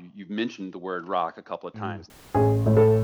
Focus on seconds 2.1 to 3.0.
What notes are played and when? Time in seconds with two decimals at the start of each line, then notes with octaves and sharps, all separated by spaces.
2.34 A1 G#4
2.66 A2
2.77 A4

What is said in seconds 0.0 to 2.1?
You, have mentioned the word rock a couple of mm-hmm. times, mm-hmm.